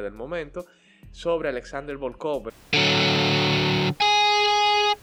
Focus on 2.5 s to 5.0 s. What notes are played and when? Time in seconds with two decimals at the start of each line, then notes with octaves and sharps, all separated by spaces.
2.74 D3 F#3
4.01 G#4 G#5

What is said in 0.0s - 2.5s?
del momento, sobre Alexander Volkov